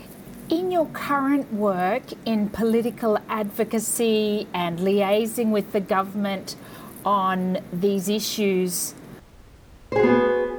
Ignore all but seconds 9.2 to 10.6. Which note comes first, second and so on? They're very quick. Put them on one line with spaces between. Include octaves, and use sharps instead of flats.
C5 G#4 F#4 B3